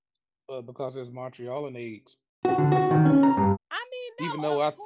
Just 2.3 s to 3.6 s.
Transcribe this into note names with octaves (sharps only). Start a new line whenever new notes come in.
F#4
D3
F#4
D#3
C#4
A#5
G2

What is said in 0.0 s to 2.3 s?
Uh, because it's Montreal and eggs.